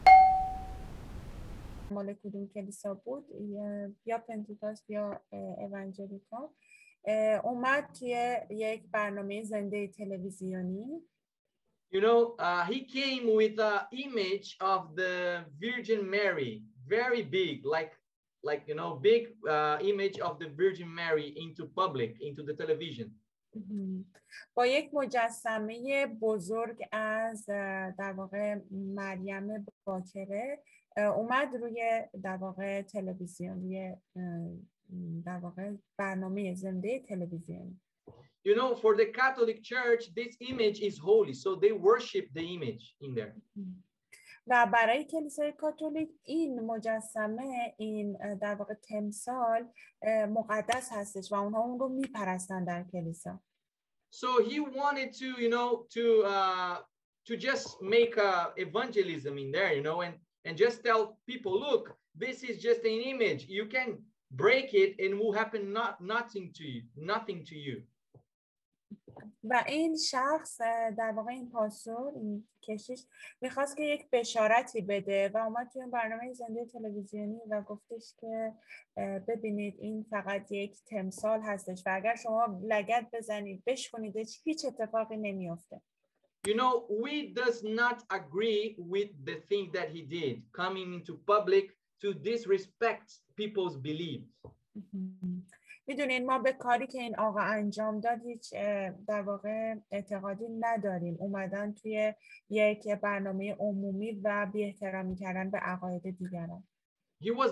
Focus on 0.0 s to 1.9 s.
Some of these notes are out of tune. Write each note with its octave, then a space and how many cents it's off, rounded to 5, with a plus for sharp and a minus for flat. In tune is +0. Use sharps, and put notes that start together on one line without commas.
F#5 +40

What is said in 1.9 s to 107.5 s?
مال کدوم کلیسا بود یا- یا پنتیکاست یا اه، اونجلیکا اه، اومد توی یک برنامه زنده تلویزیونی you know uh, he came with an image of the virgin mary very big like like you know big uh, image of the virgin mary into public into the television مهم. با یک مجسمه بزرگ از در واقع مریم باکره اومد روی در واقع تلویزیون روی در واقع برنامه زنده تلویزیون. You know for the catholic church this image is holy so they worship the image in there. و برای کلیسای کاتولیک این مجسمه این اه، در واقع تمثال اه، مقدس هستش و اونها اون رو میپرستن در کلیسا so he wanted to you know to uh to just make a evangelism in there you know and and just tell people look this is just an image you can break it and will happen not nothing to you nothing to you و این شخص در واقع این پاسور این کشیش می‌خواست که یک بشارتی بده و اومد توی برنامه زنده تلویزیونی و گفتش که ببینید این فقط یک تمثال هستش و اگر شما لگت بزنید بشکنید هیچ اتفاقی نمیافته You know, we does not agree with the thing that he did, coming into public to disrespect people's beliefs. می‌دونین ما به کاری که این آقا انجام داد هیچ در واقع اعتقادی نداریم. اومدن توی یک برنامه عمومی و بی احترامی کردن به عقاید دیگران. He was